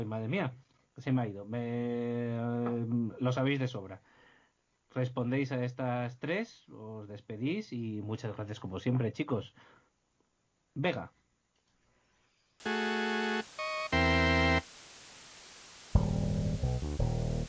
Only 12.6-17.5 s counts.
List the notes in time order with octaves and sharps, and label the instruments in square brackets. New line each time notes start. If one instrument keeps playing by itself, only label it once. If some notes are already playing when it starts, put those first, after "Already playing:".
[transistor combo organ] A3 F#4 G#4
D#5 C#6
E2 C4 A#4 E5 G5 C6
[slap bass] D#1 G#1 F#2 G3
B1
D2
D#1 A#2